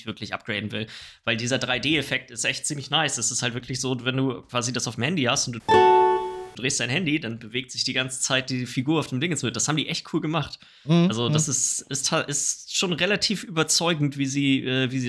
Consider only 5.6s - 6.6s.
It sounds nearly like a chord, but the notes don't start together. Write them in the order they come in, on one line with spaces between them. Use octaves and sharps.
A5 A4 F#4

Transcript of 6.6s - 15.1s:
drehst dein Handy, dann bewegt sich die ganze Zeit die Figur auf dem Ding mit. Das haben die echt cool gemacht. Mhm, Also das ist, ist, ta- ist schon relativ überzeugend, wie sie, äh, wie sie